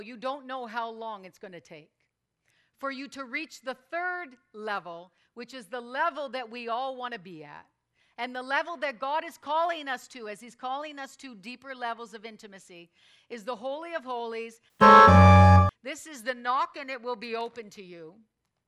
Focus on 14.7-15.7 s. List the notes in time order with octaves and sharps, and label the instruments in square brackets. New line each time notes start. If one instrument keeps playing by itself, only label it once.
[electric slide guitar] G#3 [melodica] A4 C5 C#5
[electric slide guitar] F#2 [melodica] D5 G#5 D6